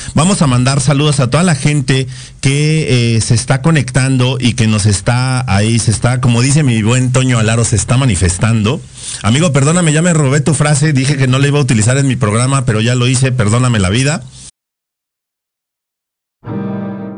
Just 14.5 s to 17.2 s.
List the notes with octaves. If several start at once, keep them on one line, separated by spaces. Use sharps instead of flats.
A2 C3 D#3 G3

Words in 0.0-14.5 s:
vamos a mandar saludos a toda la gente que eh, se está conectando y que nos está ahí, se está, como dice mi buen Toño Alaro, se está manifestando. Amigo, perdóname, ya me robé tu frase, dije que no la iba a utilizar en mi programa, pero ya lo hice, perdóname la vida.